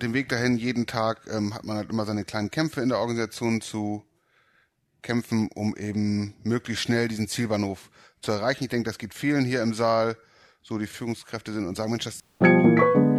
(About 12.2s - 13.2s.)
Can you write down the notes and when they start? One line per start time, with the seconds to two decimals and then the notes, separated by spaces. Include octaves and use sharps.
12.41 B2 F3 G3 G#6 C#7
12.64 A#2 E3 A#3
12.77 B4 C#6 B6
12.94 D3 G#3 B3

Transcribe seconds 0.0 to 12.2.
dem Weg dahin jeden Tag ähm, hat man halt immer seine kleinen Kämpfe in der Organisation zu kämpfen, um eben möglichst schnell diesen Zielbahnhof zu erreichen. Ich denke, das geht vielen hier im Saal, so die Führungskräfte sind und sagen, Mensch, das